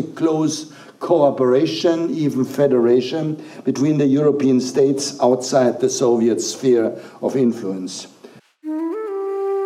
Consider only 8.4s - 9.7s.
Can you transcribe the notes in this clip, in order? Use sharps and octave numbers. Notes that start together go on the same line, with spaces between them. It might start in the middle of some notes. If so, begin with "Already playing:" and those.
D#4
E4
A4
G4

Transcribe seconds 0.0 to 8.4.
close cooperation, even federation, between the European states outside the Soviet sphere of influence.